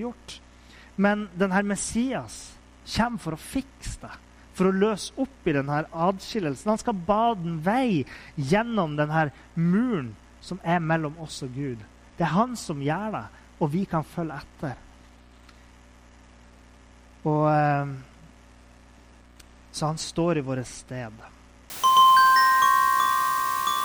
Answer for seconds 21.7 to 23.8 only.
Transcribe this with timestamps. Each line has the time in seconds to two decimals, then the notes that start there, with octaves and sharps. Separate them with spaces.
21.84 C6
21.97 C6
22.17 G6
22.36 A#6
22.62 C#6
23.00 D6
23.67 D6